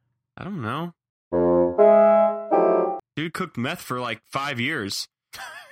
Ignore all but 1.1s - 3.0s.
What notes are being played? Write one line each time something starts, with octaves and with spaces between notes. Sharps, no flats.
F2
G#3 E5
F3 F#3 A3 D#4 E4 G4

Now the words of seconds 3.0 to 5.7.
Dude cooked meth for like five years.